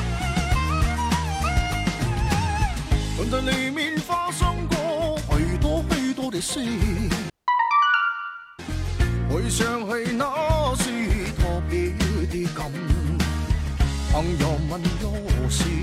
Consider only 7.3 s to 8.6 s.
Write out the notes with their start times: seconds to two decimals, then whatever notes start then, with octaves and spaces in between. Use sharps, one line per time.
7.48 B5
7.59 A#5
7.71 D6
7.82 F#6
7.94 F6